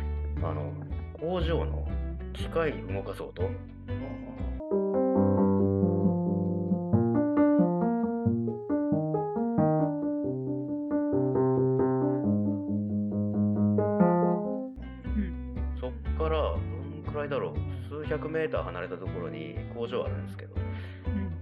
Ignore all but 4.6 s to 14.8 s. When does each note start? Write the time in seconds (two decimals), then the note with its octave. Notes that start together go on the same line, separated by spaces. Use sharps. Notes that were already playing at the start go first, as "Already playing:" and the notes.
Already playing: D#4
4.71 G3
4.94 C4
5.15 G2
5.37 G2
5.60 G2
5.82 F3
6.04 F3
6.26 G2
6.48 F3
6.71 F3
6.93 A#2
7.15 D4
7.37 D4
7.59 F3
7.81 A#3
8.03 A#3
8.25 A#2
8.47 G#4
8.69 D4
8.92 D#3
9.14 G#4
9.36 A#3
9.58 D#3
9.79 D4
10.02 D4
10.24 C3
10.47 D4
10.68 D4
10.91 D4
11.12 C3
11.35 C3
11.57 C3
11.79 C3
12.01 D4
12.24 G#2
12.45 D4
12.68 G#2
12.89 G#2
13.12 G#2
13.34 G#2
13.56 G#2
13.78 G#3
14.00 F3
14.22 G#3
14.45 C4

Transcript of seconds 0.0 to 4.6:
あの工場の機械動かす音、うん。